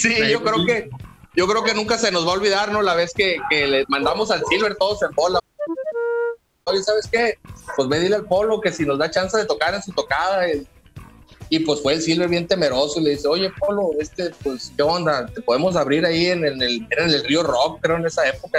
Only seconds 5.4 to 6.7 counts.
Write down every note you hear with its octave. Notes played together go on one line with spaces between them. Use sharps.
D5
E4
C5
D#5
A#4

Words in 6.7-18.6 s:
Oye, ¿sabes qué? Pues ve dile al Polo que si nos da chance de tocar en su tocada. Y, pues fue el Silver bien temeroso y le dice, oye, Polo, este, pues, ¿qué onda? ¿Te podemos abrir ahí en el, era en el Río Rock, creo, en esa época,